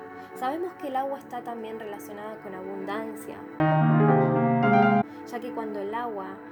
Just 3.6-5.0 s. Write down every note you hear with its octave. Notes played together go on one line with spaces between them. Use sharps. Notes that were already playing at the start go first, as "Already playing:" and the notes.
Already playing: D#3 D#4
D#4
A#3
F4
G#4
C3 G4
A#3
G#3 F5
G5
F5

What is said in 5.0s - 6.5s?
ya que cuando el agua,